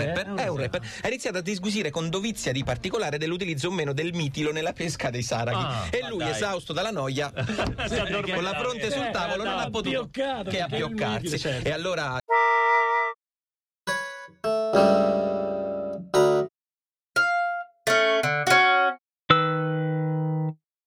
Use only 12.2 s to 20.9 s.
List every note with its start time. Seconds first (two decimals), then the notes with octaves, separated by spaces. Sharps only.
12.29 A#4 E5 D6
13.87 B4 C#5
14.44 A3
14.74 C#2 G2 G3 A3
16.14 D2 B4 A#5
17.16 F5
17.87 A3 C#4
18.23 D3
18.47 C#4 F#4
19.30 D#3 B4 E6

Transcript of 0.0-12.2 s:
rapper, È un è un rapper. ha iniziato a disquisire con dovizia di particolare dell'utilizzo o meno del mitilo nella pesca dei saraghi. Ah, e lui, dai. esausto dalla noia, con la fronte sul Eh, tavolo, non no, ha potuto che mitilo, certo. E allora